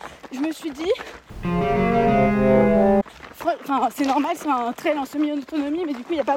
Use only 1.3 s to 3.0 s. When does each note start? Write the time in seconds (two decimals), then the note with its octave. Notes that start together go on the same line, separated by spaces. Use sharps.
1.45 C#3 F3
1.61 G3
1.66 A#3
1.76 F#3
1.86 C#3
1.93 G3
2.08 C3 G#3
2.29 C3
2.49 E3
2.70 G3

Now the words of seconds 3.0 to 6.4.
enfin c'est normal, c'est un trail en semi-autonomie, mais du coup il n'y a pas